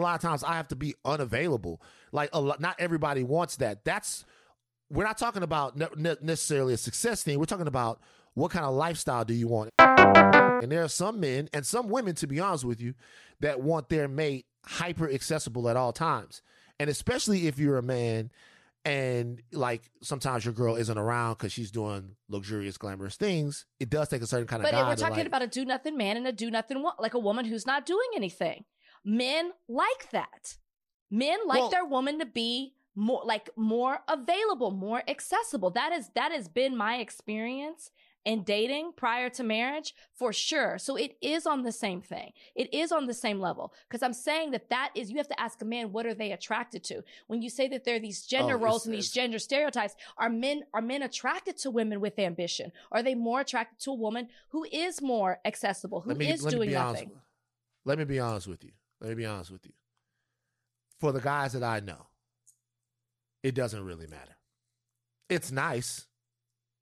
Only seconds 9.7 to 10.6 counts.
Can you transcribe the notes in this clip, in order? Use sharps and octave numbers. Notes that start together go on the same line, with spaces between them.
C4 E4
G2 F#4
G3 E4
B3 D4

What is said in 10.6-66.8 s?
And there are some men and some women, to be honest with you, that want their mate hyper accessible at all times. And especially if you're a man and like sometimes your girl isn't around because she's doing luxurious, glamorous things, it does take a certain kind of But we're talking like- about a do nothing man and a do nothing wo- like a woman who's not doing anything. Men like that. Men like Well- their woman to be more like more available, more accessible. That is that has been my experience in dating prior to marriage for sure. So it is on the same thing. It is on the same level because I'm saying that that is you have to ask a man what are they attracted to. When you say that there are these gender Oh, roles and these gender stereotypes, are men are men attracted to women with ambition? Are they more attracted to a woman who is more accessible, who is doing nothing? let me be honest with you. Let me be honest with you. For the guys that I know, it doesn't really matter. It's nice.